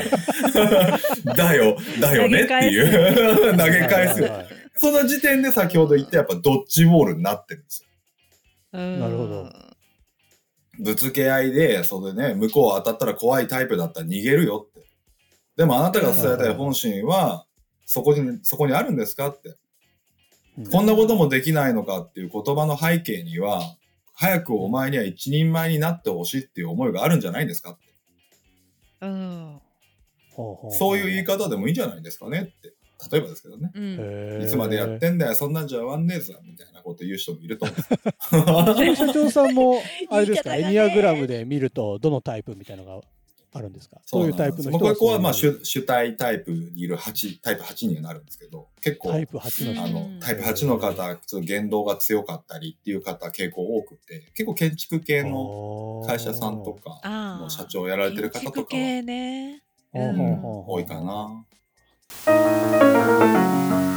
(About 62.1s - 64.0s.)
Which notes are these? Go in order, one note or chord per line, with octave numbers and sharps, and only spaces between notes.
A2 D#4 D#5
A2
A2
D#5
A2 C#4 C#5
A2 A#3 A#4
A#3 A#4
A2 A3 A4
C#3 F#3 F#4
C#3
F#2